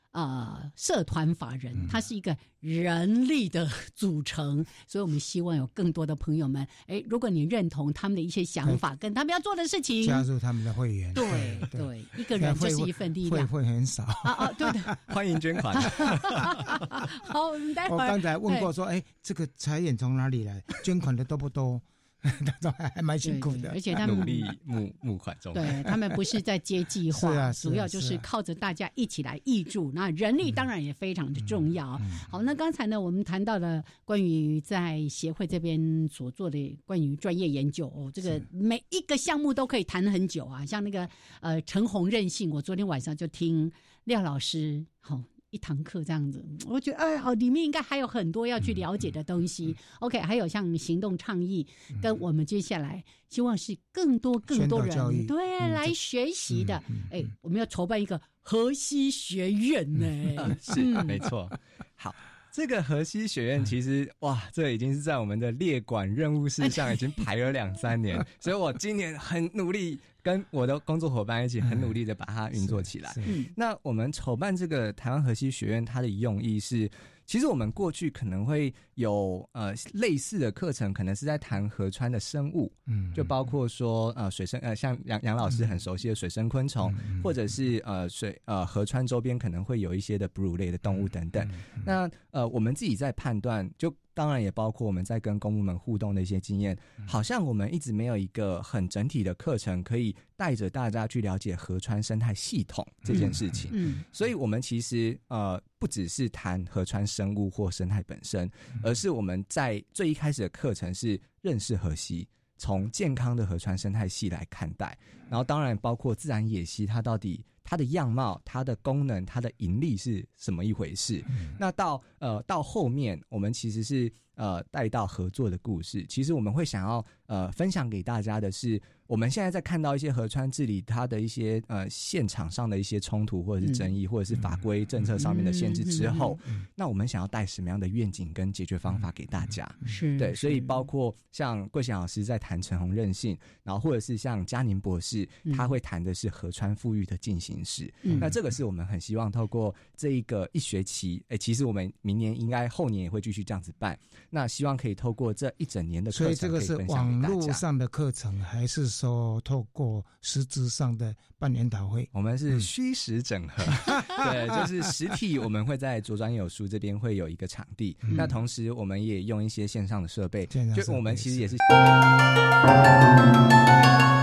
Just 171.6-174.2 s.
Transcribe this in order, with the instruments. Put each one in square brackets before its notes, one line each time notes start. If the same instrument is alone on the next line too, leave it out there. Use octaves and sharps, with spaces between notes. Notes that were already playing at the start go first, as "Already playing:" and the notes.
Already playing: [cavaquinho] G5
[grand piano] C3 [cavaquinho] A#4
[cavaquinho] A#4
F5
D5
A#4
F5
[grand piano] C3
[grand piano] C#3 [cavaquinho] G4
[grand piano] C3 [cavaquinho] A5
[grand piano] B2 [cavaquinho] C5
[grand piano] A#2 [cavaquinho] E5
[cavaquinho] E5
A5
[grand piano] C3 [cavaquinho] F#5
[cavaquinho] C#5
C#5